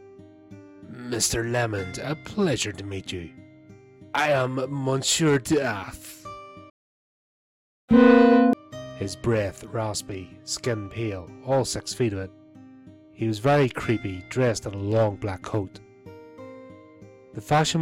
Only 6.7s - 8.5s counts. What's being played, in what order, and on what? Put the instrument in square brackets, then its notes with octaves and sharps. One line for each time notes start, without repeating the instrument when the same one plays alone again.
[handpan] A#3 [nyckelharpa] C4 B4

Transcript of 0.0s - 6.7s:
Mr. Lemond, a pleasure to meet you. I am Monsieur Death.